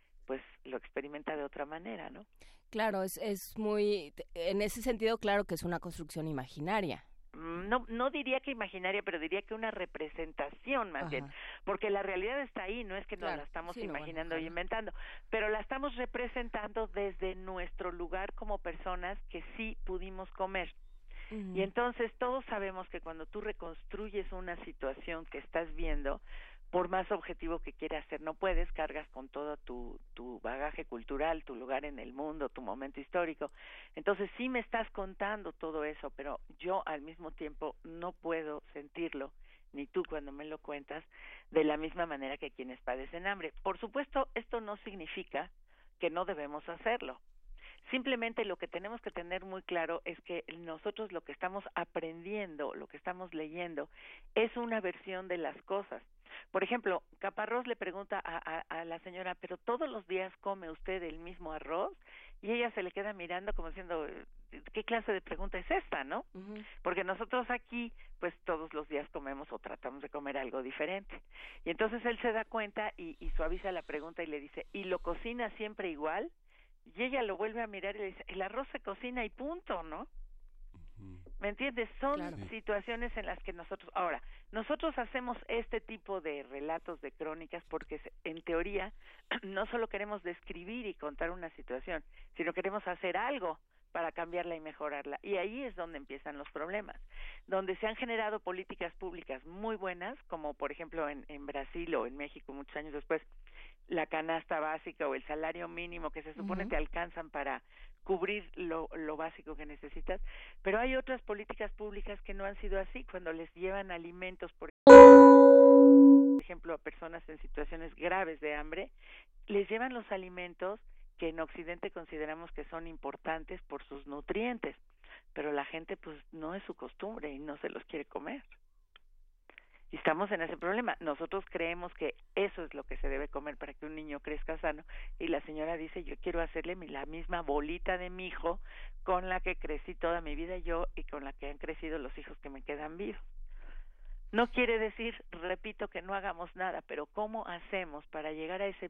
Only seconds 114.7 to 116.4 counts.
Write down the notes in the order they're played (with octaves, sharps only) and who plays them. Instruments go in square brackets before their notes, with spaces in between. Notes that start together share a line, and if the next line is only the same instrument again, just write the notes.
[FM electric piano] C#4 B4